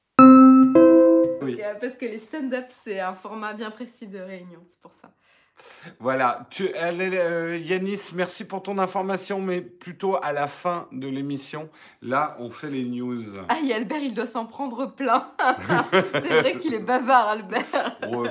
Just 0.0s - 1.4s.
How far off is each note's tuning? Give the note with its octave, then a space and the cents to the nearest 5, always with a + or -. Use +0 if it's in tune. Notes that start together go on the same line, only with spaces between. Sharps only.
C4 +0 E6 -15
E4 -5 C5 -20